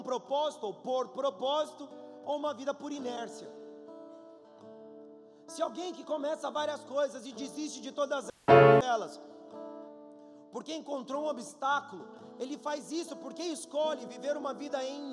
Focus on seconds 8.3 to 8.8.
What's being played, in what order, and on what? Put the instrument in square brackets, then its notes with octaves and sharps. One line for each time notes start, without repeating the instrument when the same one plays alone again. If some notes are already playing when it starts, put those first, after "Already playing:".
[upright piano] C#3 A3 C#4 F4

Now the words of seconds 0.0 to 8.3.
propósito ou por propósito, ou uma vida por inércia. Se alguém que começa várias coisas e desiste de todas